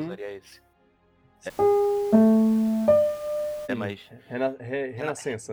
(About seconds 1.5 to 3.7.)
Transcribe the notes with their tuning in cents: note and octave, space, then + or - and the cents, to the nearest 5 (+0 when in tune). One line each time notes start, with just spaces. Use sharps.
G#4 -35
A3 +5
D5 +30